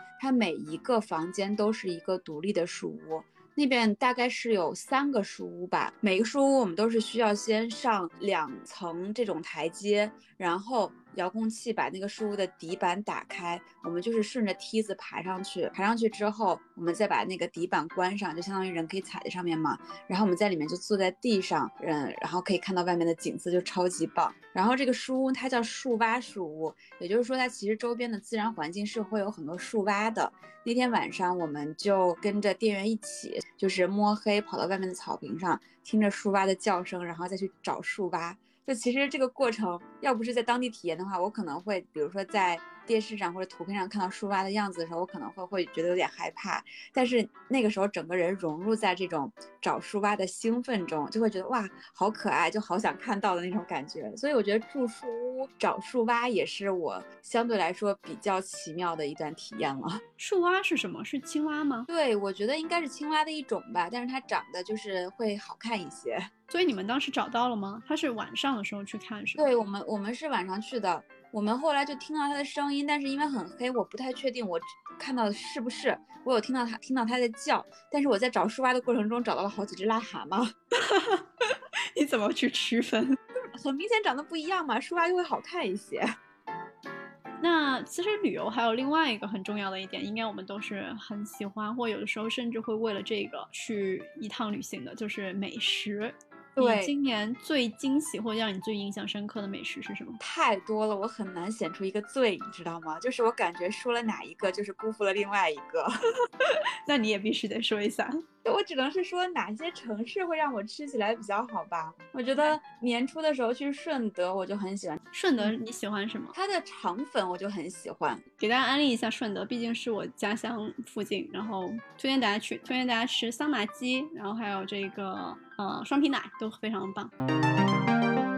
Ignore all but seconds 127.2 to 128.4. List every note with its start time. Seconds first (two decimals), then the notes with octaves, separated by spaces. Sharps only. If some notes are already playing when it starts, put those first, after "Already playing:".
Already playing: C3
127.28 D#3 A#5
127.43 C3 A5
127.57 G3 A#5
127.68 C6
127.72 D#3
127.87 A#3 G5
128.02 G3 G5
128.17 C4